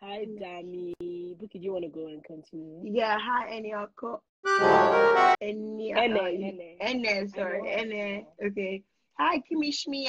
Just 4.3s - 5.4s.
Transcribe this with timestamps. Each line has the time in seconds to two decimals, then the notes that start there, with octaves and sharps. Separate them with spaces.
4.46 G4 D6 F#6
4.59 A2 D3 F3 F#3 G#3 G4
4.77 C#5
4.92 A#4
5.15 C4 F#4 E5 F#5